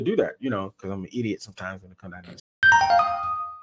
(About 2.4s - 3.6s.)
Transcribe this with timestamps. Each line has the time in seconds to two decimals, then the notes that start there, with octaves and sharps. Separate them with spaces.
2.63 G6
2.72 A#5
2.81 G5
2.90 F5
2.99 D#6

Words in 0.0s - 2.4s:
do that?" You know, because I'm an idiot sometimes when it comes down to this